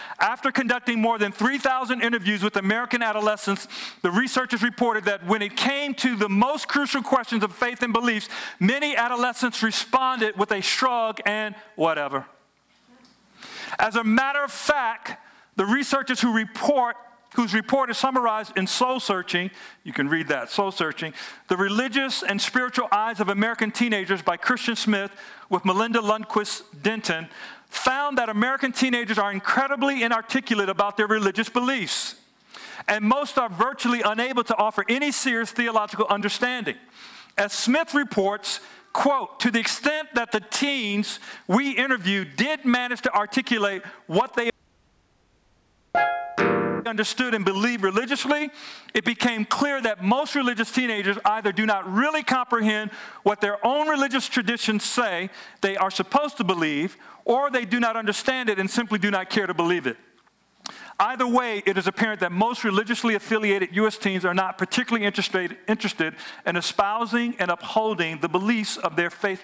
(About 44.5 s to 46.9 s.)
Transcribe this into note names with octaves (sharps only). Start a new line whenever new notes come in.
F5 G#5
E2 G2 A#2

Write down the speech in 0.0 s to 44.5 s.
After conducting more than 3,000 interviews with American adolescents, the researchers reported that when it came to the most crucial questions of faith and beliefs, many adolescents responded with a shrug and whatever. As a matter of fact, the researchers who report whose report is summarized in Soul Searching. You can read that, Soul Searching. The Religious and Spiritual Lives of American Teenagers by Christian Smith with Melina Lundquist Denton found that American teenagers are incredibly inarticulate about their religious beliefs. And most are virtually unable to offer any serious theological understanding. As Smith reports, quote, to the extent that the teens we interviewed did manage to articulate what they